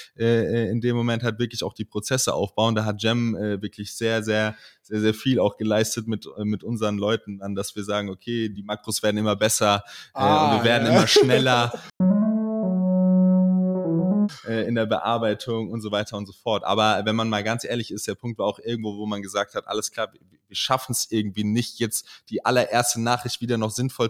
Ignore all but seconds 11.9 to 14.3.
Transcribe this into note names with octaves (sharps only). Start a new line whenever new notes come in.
F#3
G#3
A3
F#3
F#3
E3
F#3
G#3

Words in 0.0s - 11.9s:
äh, in dem Moment halt wirklich auch die Prozesse aufbauen. Da hat Jem äh, wirklich sehr, sehr, sehr, sehr viel auch geleistet mit, äh, mit unseren Leuten, an dass wir sagen, okay, die Makros werden immer besser äh, Ah, und wir werden ja. immer schneller